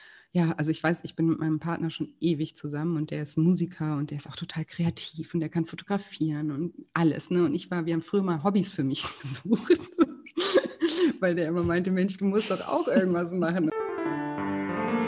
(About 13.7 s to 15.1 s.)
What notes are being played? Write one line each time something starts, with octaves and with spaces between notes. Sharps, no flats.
A4
G4
F4
E4
D3 D4
G2
F3
A3
A#3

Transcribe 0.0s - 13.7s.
ja, also ich weiß, ich bin mit meinem Partner schon ewig zusammen und der ist Musiker und der ist auch total kreativ und der kann fotografieren und alles. Ne? Und ich war, wir haben früher mal Hobbys für mich gesucht, weil der immer meinte, Mensch, du musst doch auch irgendwas machen.